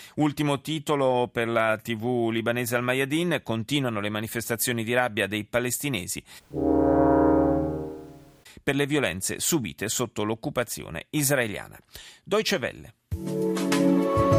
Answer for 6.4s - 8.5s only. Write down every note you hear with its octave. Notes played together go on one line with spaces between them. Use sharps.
D#2 C#3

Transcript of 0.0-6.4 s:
Ultimo titolo per la TV libanese Al Mayadin, continuano le manifestazioni di rabbia dei palestinesi